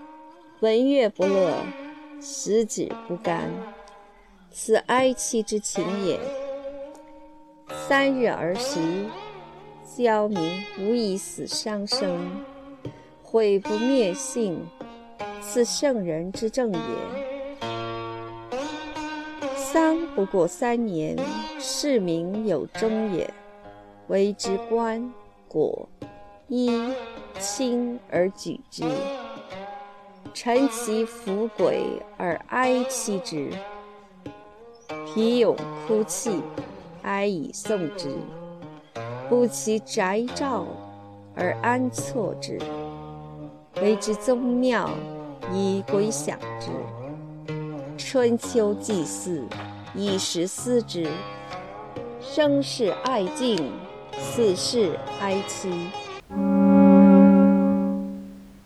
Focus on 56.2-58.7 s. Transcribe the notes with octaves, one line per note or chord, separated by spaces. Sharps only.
G3 C#4